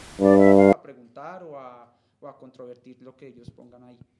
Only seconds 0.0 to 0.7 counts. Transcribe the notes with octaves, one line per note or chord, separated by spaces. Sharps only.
G2 D5
E5
F5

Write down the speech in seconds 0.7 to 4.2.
a preguntar o a, o a controvertir lo que ellos pongan ahí.